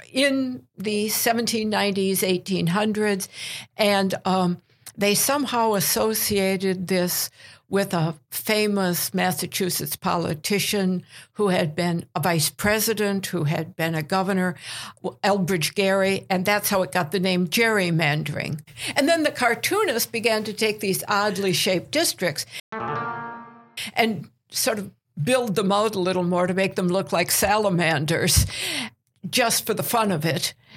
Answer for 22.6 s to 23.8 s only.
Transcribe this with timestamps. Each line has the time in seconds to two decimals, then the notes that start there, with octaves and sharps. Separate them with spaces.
22.72 A3
22.80 A#2
22.88 D3
22.96 A#3